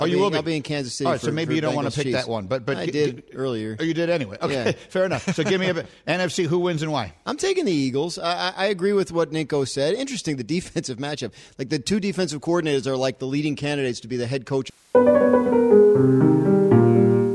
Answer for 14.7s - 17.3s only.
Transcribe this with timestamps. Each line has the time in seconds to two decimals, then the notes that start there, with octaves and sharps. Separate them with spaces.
14.95 B3 B4
15.06 D5
15.15 C#5
15.21 B3
15.33 B4
15.46 B3
15.52 A#4
15.70 G#3 G#4
15.95 C3
16.21 D#3
16.45 G3
16.71 A#2
16.95 G3